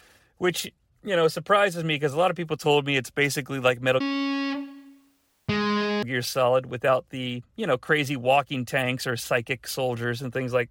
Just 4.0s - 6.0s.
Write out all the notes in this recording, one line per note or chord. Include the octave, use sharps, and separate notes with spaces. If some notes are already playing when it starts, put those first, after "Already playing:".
Already playing: C#4
G#3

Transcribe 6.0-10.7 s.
Gear Solid without the you know crazy walking tanks or psychic soldiers and things like